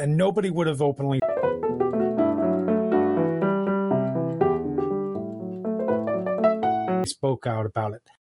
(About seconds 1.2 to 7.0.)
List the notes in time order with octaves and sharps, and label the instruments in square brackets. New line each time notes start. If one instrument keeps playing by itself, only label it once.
[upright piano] E5
D5
C5
E2 B4
A4
B2
G4
A3
F#4
G2 E4
F#3 E4
A3
G2 F#4
E3
G3
G3
C3
E3
E2 G4
D3
G4
G3
A2
F#3
A3
C5
A2 B4
D5
F#3
D5
A3
E5
A2 F#5
F#3